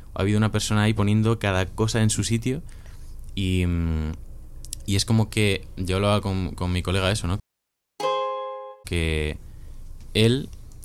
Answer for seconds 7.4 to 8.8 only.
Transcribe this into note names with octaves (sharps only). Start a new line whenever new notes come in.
G#4 C5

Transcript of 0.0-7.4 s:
ha habido una persona ahí poniendo cada cosa en su sitio. Y, mm, y es como que yo hablaba con, con mi colega eso, ¿no?